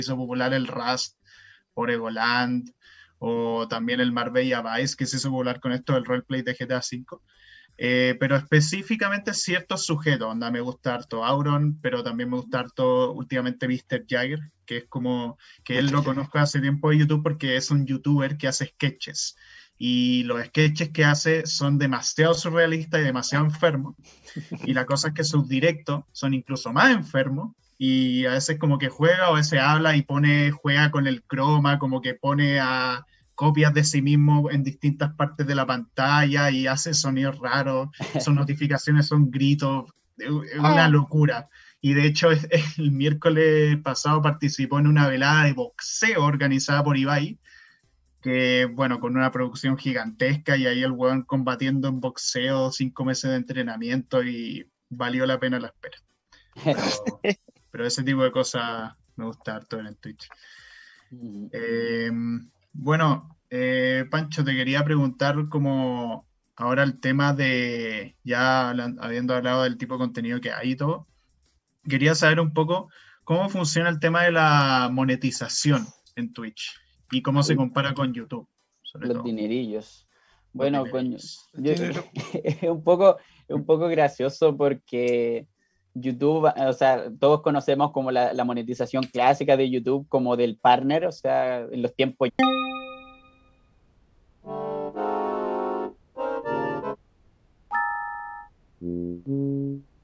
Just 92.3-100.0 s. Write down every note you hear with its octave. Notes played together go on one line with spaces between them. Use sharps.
C4 D#6
D3 G3 A3
G#3 C4 D#4 F4 F#4 A4
C4 C#4 D#4 A#4 C5
D#2 A#2 C#3 A#4 D5 A5
C#3 G#3 A3 A4 B4 C5
G#5 A#5 D#6 E6 A6
F2
C#3